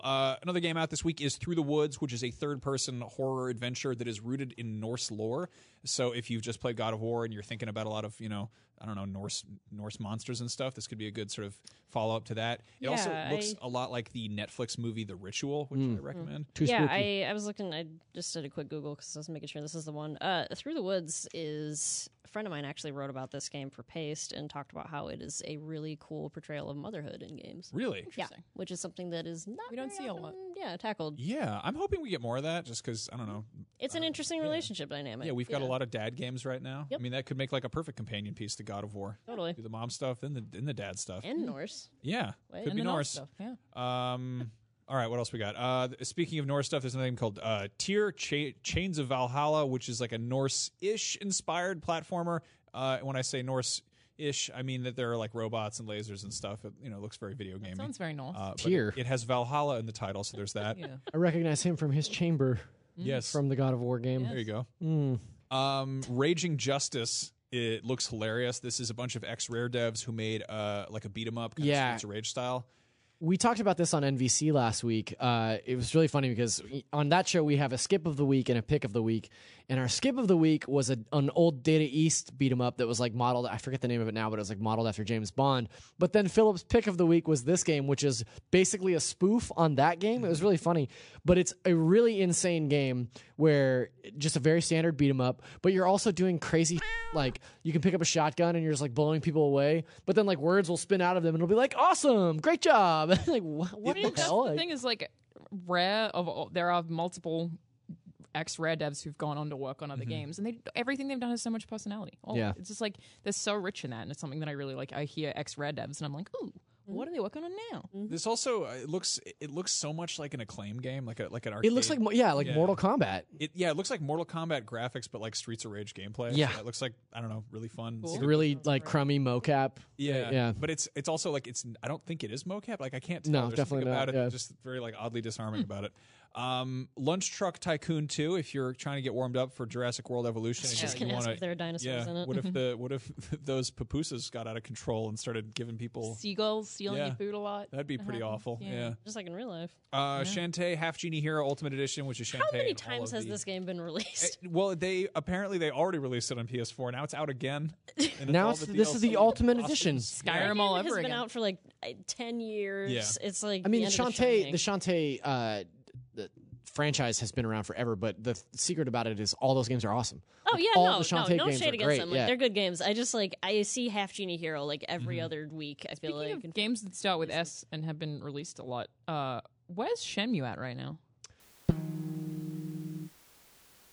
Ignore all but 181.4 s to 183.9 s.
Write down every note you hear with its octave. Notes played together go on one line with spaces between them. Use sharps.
D#3 F3 F#3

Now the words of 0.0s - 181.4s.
Uh, another game out this week is Through the Woods, which is a third-person horror adventure that is rooted in Norse lore. So if you've just played God of War and you're thinking about a lot of you know I don't know Norse Norse monsters and stuff, this could be a good sort of follow up to that. It also looks I- a lot like the Netflix movie The Ritual, which Hmm. I recommend. Too yeah. I, I was looking. I just did a quick Google because I was making sure this is the one. Uh, Through the Woods is a friend of mine actually wrote about this game for Paste and talked about how it is a really cool portrayal of motherhood in games. Really? Yeah, which is something that is not We don't very see a lot. Yeah, tackled. Yeah, I'm hoping we get more of that, just because I don't know. It's an interesting relationship dynamic. Uh, Yeah, we've got a lot of dad games right now. Yep. I mean, that could make like a perfect companion piece to God of War. Totally. Do the mom stuff, then the then the dad stuff. and Norse. yeah, Wait, could And be the Norse. Norse stuff. Yeah. Um, all right, what else we got? Uh, speaking of Norse stuff, there's another game called uh, Tyr Cha- Chains of Valhalla, which is like a Norse-ish inspired platformer. Uh, when I say Norse-ish, I mean that there are like robots and lasers and stuff. It, you know, looks very video gamey. Sounds very Norse. Uh, but Tyr. It, it has Valhalla in the title, so there's that. yeah. I recognize him from his chamber Yes, from the God of War game. There you go. Um, Raging Justice. It looks hilarious. This is a bunch of ex Rare devs who made uh like a beat 'em up, kind Yeah. of Streets of Rage style. We talked about this on NVC last week. Uh, it was really funny because on that show we have a skip of the week and a pick of the week, and our skip of the week was a, an old Data East beat 'em up that was like modeled. I forget the name of it now, but it was like modeled after James Bond. But then Philip's pick of the week was this game, which is basically a spoof on that game. It was really funny, but it's a really insane game where just a very standard beat 'em up, but you're also doing crazy like you can pick up a shotgun and you're just like blowing people away, but then like words will spin out of them and it'll be like awesome, great job. like what, what the hell? the Like, thing is like rare of all, there are multiple ex rare devs who've gone on to work on other mm-hmm. games and they everything they've done has so much personality. All Yeah. It's just like they're so rich in that and it's something that I really like. I hear ex rare devs and I'm like, ooh, What are they working on now? This also uh, it looks it looks so much like an acclaim game, like a like an arcade. It looks like mo- yeah, like Yeah. Mortal Kombat. it. Yeah, it looks like Mortal Kombat graphics, but like Streets of Rage gameplay. Yeah. it looks like I don't know, really fun. Like really like crummy mocap. Yeah, yeah. But it's it's also like it's. I don't think it is mocap. Like I can't tell. No, There's definitely not, about yeah. Just very like oddly disarming about it. Um, Lunch Truck Tycoon Two. If you're trying to get warmed up for Jurassic World Evolution, and just gonna ask wanna- if there are dinosaurs yeah, in it. What if the what if those pupusas got out of control and started giving people? Seagulls stealing Yeah. your food a lot. That'd be pretty awful. Yeah. Just like in real life. Uh, Shantae Half Genie Hero Ultimate Edition, which is Shantae. How many times has the- this game been released? Well, they apparently they already released it on PS4. Now it's out again. And Now all it's, this is the ultimate Awesome. edition. Skyrim all It has over been out for like uh, ten years. Yeah. It's like I mean, the the, end Shantae, the Shantae uh, the franchise has been around forever, but the th- secret about it is all those games are awesome. Oh Like, yeah, all no, the Shantae no, no games shade against great. them. Like yeah. they're good games. I just like I see Half Genie Hero like every Mm-hmm. other week. I feel Speaking like of games that start with S and have been released a lot, uh, where's Shenmue at right now?